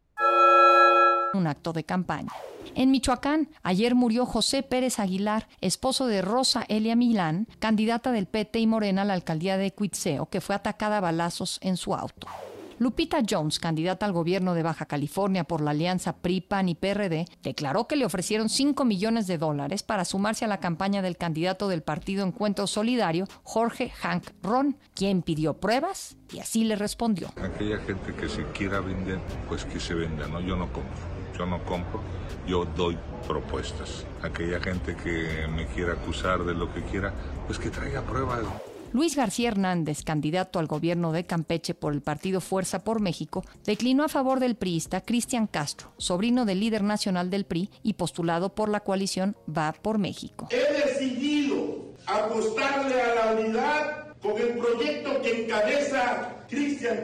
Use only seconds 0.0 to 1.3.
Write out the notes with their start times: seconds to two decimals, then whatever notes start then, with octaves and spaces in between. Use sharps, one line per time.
0.19 A#2 C#5 G#5 E6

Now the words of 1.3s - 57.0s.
un acto de campaña. En Michoacán, ayer murió José Pérez Aguilar, esposo de Rosa Elia Milán, candidata del PT y Morena a la alcaldía de Cuitzeo, que fue atacada a balazos en su auto. Lupita Jones, candidata al gobierno de Baja California por la alianza PRI, PAN y PRD, declaró que le ofrecieron 5 millones de dólares para sumarse a la campaña del candidato del partido Encuentro Solidario, Jorge Hank Ron, quien pidió pruebas y así le respondió. Aquella gente que se quiera vender, pues que se venda, ¿no? Yo no compro, yo no compro, yo doy propuestas. Aquella gente que me quiera acusar de lo que quiera, pues que traiga pruebas. Luis García Hernández, candidato al gobierno de Campeche por el partido Fuerza por México, declinó a favor del priista Cristian Castro, sobrino del líder nacional del PRI y postulado por la coalición Va por México. He decidido apostarle a la unidad con el proyecto que encabeza Cristian